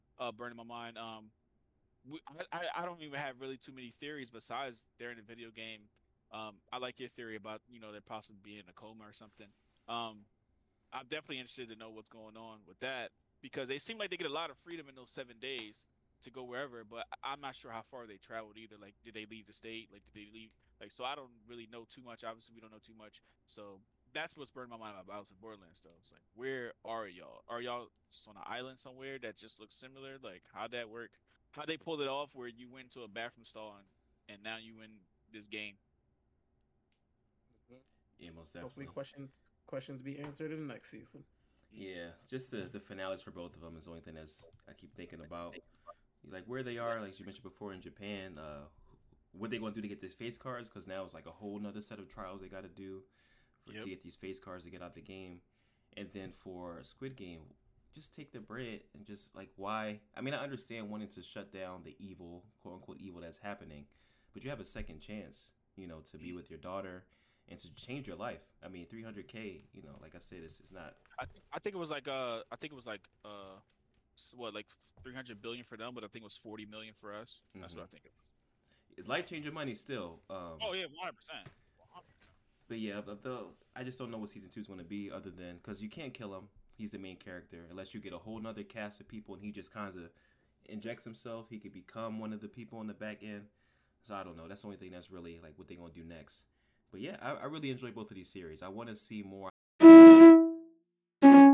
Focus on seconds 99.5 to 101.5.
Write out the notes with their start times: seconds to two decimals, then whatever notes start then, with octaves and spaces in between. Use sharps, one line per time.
99.83 E4
101.23 C#4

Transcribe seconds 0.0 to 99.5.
Uh, burning my mind. Um, I, I don't even have really too many theories besides they're in a video game. Um, I like your theory about you know they're possibly being in a coma or something. Um, I'm definitely interested to know what's going on with that because they seem like they get a lot of freedom in those seven days to go wherever, but I'm not sure how far they traveled either. Like, did they leave the state? Like, did they leave? Like, so I don't really know too much. Obviously, we don't know too much. So that's what's burned my mind about Alice Borderlands, though. It's like, where are y'all? Are y'all just on an island somewhere that just looks similar? Like, how'd that work? How'd they pulled it off where you went to a bathroom stall and, and now you win this game? yeah most definitely. Hopefully, definitely questions questions be answered in the next season. Yeah, just the the finales for both of them is the only thing that's I keep thinking about. Like where they are, like you mentioned before in Japan, uh, what they going to do to get these face cards? Because now it's like a whole nother set of trials they got to do for Yep. to get these face cards to get out the game. And then for Squid Game, just take the bread and just like why? I mean, I understand wanting to shut down the evil, quote unquote evil that's happening, but you have a second chance, you know, to be with your daughter and to change your life. I mean, 300k, you know, like I said, it's, it's not I think I think it was like uh I think it was like uh what like 300 billion for them, but I think it was 40 million for us. That's what I think. It was. it's life changing money still. Um, Oh yeah, 100. percent 100. But yeah, of the I just don't know what season two is going to be, other than because you can't kill him. He's the main character unless you get a whole nother cast of people and he just kind of injects himself. He could become one of the people on the back end. So I don't know. That's the only thing that's really like what they're gonna do next. But yeah, I, I really enjoy both of these series. I want to see more.